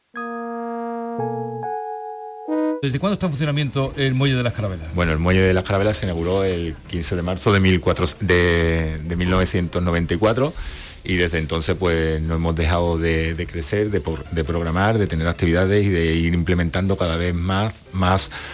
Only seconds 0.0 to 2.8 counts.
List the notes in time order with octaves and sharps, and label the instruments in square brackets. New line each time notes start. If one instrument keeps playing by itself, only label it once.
[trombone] A#3 [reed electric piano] D#6 G#6
[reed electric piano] B2 A4 G#5
A4 F#5 G#5
[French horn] D#4 [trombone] B4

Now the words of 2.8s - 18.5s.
¿desde cuándo está en funcionamiento el Muelle de las Carabelas? Bueno, el Muelle de las Carabelas se inauguró el 15 de marzo de, de, de 1994 y desde entonces pues no hemos dejado de, crecer, de, programar, de tener actividades y de ir implementando cada vez más, más,